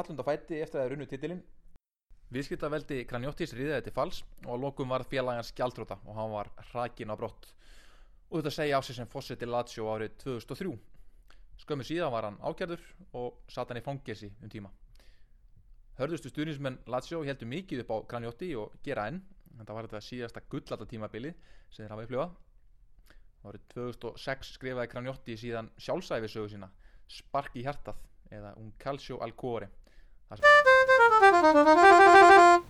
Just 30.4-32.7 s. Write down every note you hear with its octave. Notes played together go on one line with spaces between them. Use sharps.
D5
C5
C5
A#4
A4
G4
F4
D#4
D4
D#4
F4
G4
F4
G4
F4
G4
F4
G4
F4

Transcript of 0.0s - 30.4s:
Hallunda fætti eftir að þeir unnu titilinn. Viðskiptaveldi Kranjóttis riðiði til falls og að lokum var félagans gjaldróta og hann var hrakin á brott og þetta segja á sig sem fósiti Lazio árið 2003 skömmu síðan var hann ákjærður og satt hann í fangesi um tíma. Hörðustu stuðnismenn Lazio heldur mikið upp á Kranjótti og gera enn þetta var þetta síðasta gullata tímabili sem þeir hafa upplifað. Árið 2006 skrifaði Kranjótti síðan sjálfsæfisögu sína Spark í hjartað eða Un calcio al cuore þar